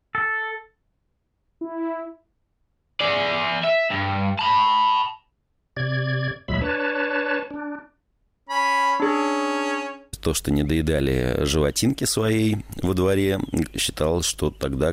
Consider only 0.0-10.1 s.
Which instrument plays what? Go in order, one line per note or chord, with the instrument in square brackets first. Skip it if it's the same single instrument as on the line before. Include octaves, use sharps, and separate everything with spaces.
[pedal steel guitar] A4
[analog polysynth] E4
[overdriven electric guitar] G#4 D5
E5
G2
A5 B5
[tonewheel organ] C3 D5 G#6
D#2 A#2 F#3 G#3 E5 B5
D4 B4 C#5 A5
D4
[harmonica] C#4 B5
[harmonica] C#4 [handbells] D4 G#4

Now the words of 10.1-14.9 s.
то, что не доедали животинки своей во дворе. Считал, что тогда,